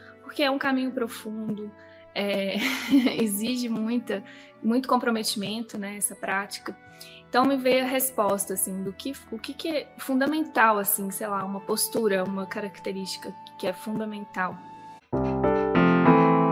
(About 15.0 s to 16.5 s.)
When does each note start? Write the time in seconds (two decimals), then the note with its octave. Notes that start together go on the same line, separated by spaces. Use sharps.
15.12 C2 C3 G3
15.44 G3 D4 A4 D5
15.74 C3 F3 A3
16.05 E3 A3 C4